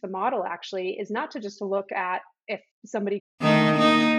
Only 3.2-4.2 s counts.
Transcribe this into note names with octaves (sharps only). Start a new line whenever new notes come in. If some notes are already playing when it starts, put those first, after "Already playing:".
D#3 A3 D#4
A#3 D#4